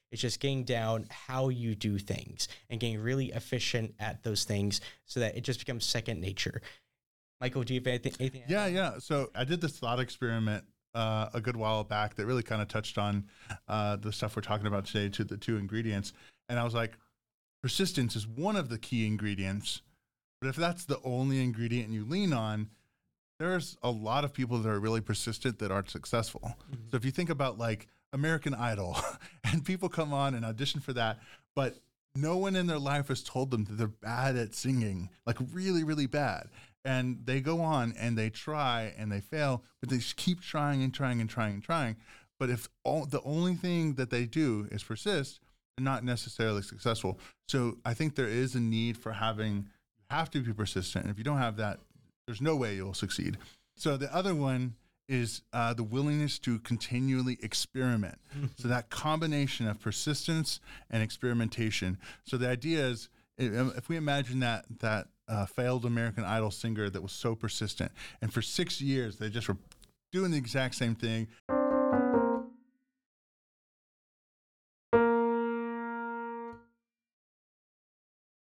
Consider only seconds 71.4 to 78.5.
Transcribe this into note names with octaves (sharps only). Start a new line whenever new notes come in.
C4 D4
C4 D4
B3 C#4
A#3 C4
A#3